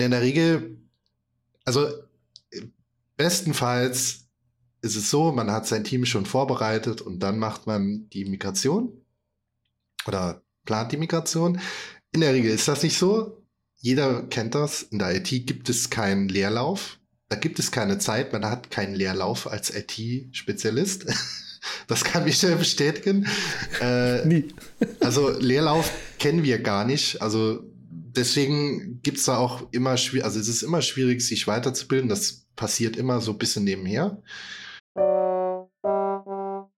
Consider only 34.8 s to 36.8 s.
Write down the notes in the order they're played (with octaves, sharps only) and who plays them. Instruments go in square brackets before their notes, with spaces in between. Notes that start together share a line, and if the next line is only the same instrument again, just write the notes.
[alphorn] F#3 [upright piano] D5
[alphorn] G3 [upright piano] D#5
[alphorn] G3